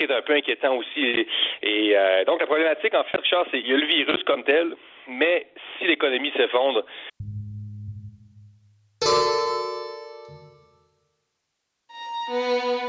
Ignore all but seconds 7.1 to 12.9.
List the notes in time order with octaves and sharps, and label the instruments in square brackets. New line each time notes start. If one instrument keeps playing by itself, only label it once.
[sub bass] G#2
[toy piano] F#4 A#4 [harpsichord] A4 D5
[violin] A#5
B3